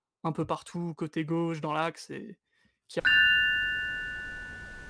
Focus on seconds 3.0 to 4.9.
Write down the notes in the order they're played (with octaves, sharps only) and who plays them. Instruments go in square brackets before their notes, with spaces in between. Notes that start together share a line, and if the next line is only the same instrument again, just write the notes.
[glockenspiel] F#6 G6 A6 F7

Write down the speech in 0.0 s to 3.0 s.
un peu partout, côté gauche, dans l'axe, et qui